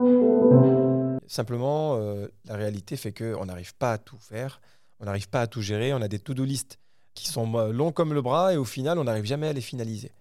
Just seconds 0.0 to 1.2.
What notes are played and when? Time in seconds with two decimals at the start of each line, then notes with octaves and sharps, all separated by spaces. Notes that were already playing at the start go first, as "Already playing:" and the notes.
Already playing: B3
0.21 A3
0.32 A3
0.42 B3
0.50 C3 C4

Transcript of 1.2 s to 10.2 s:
Simplement, euh, la réalité fait qu'on n'arrive pas à tout faire, on n'arrive pas à tout gérer. On a des to-do list qui sont euh, longs comme le bras et au final, on n'arrive jamais à les finaliser.